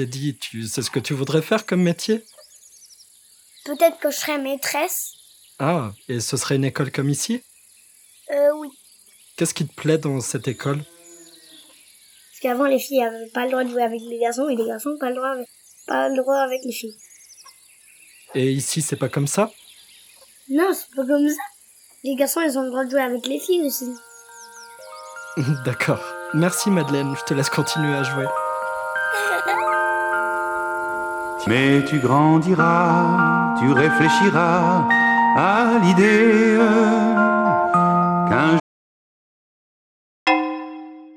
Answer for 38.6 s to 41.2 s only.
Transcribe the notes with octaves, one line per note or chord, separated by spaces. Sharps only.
D#4 C5 F#5 G5 B5